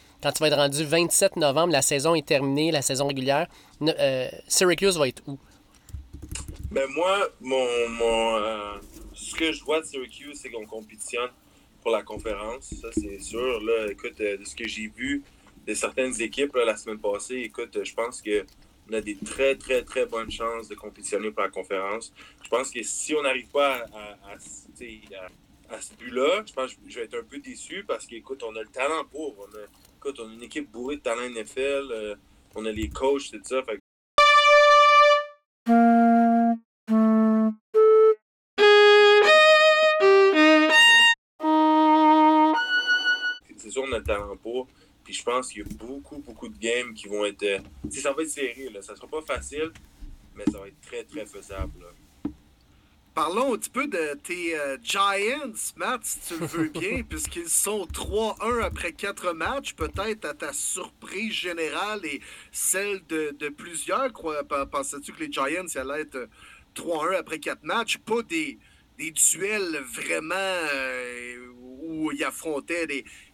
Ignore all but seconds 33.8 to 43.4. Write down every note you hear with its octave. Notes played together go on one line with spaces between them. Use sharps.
D5
A#3
A3
A4
G#4
D#5
G4
D#4
A#5
D#4
F#6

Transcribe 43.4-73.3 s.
c'est sûr, on a le talent pour. Puis je pense qu'il y a beaucoup, beaucoup de games qui vont être. Euh, ça va être serré, là. Ça sera pas facile, mais ça va être très, très faisable. Parlons un petit peu de tes euh, Giants, Matt, si tu le veux bien, puisqu'ils sont 3-1 après 4 matchs, peut-être à ta surprise générale et celle de, de plusieurs. Pensais-tu que les Giants allaient être 3-1 après 4 matchs? Pas des, des duels vraiment euh, où il affrontait des